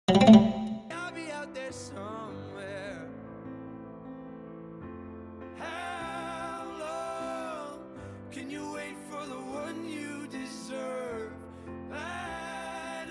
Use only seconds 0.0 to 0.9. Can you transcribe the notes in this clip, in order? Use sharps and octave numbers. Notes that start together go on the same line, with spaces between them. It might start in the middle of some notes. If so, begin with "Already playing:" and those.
F#3
G3
C4
A3
G3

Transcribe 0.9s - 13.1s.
I'll be out there somewhere. How long can you wait for the one you deserve? Fight